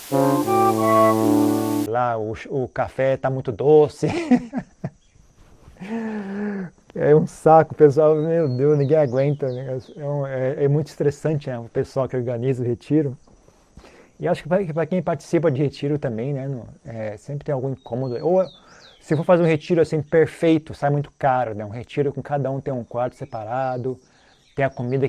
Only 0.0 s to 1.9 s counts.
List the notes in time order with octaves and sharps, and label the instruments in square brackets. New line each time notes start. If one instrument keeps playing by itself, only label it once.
[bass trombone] C#3 [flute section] D4 F4 C5
[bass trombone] A2 [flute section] F#4 G5 D6
[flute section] E5 C#6
D4 F#4